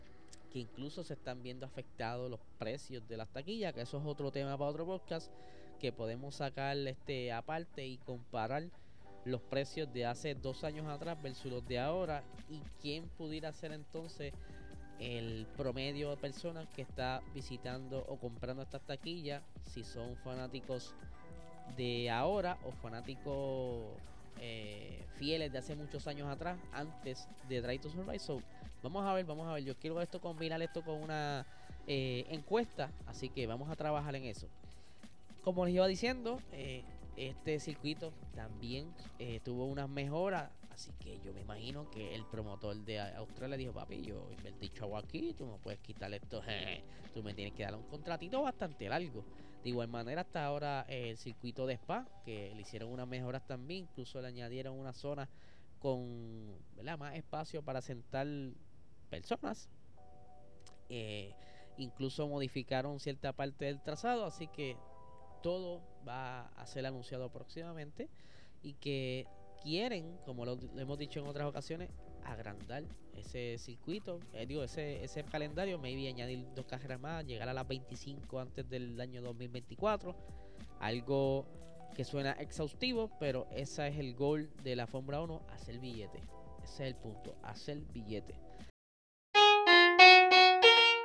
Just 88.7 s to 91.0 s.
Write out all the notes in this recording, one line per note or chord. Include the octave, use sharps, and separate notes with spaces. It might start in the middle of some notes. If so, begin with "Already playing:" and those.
G#4
F4
F#4
F#4
A#4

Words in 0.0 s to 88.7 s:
que incluso se están viendo afectados los precios de las taquillas, que eso es otro tema para otro podcast, que podemos sacar este aparte y comparar los precios de hace dos años atrás versus los de ahora y quién pudiera ser entonces el promedio de personas que está visitando o comprando estas taquillas, si son fanáticos de ahora o fanáticos eh, fieles de hace muchos años atrás, antes de Drive to Survive. So, vamos a ver, vamos a ver. Yo quiero esto combinar esto con una eh, encuesta, así que vamos a trabajar en eso. Como les iba diciendo, eh, este circuito también tuvo unas mejoras Así que yo me imagino que el promotor de Australia dijo, papi, yo invertí chavo aquí, tú no puedes quitar esto, tú me tienes que dar un contratito bastante largo. De igual manera, hasta ahora el circuito de Spa, que le hicieron unas mejoras también, incluso le añadieron una zona con más espacio para sentar personas. Eh, incluso modificaron cierta parte del trazado, así que todo va a ser anunciado próximamente y que quieren, como lo, hemos dicho en otras ocasiones, agrandar ese circuito, eh, digo, ese, ese calendario, maybe añadir dos carreras más, llegar a las 25 antes del año 2024, algo que suena exhaustivo, pero ese es el gol de la Fórmula 1, hacer billete. Ese es el punto, hacer billete.